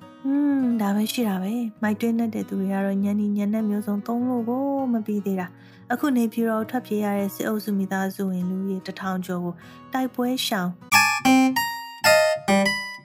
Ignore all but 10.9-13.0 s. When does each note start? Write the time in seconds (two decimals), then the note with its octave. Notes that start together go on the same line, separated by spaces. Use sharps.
10.92 G#5 A5 C#6 D6
11.25 C4
11.56 A#5
12.04 D#5 F5 A5
12.48 G3
12.66 B5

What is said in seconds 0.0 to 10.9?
ဟွန်းဒါပဲရှိတာပဲမိုက်တွင်းနေတဲ့သူတွေကတော့ညနေညနေမျိုးစုံသုံးလို့ကိုမပြီးသေးတာအခုနေပြည်တော်ထွက်ပြေးရတဲ့စစ်အုပ်စုမိသားစုဝင်လူကြီးတထောင်ကျော်ကိုတိုက်ပွဲရှောင်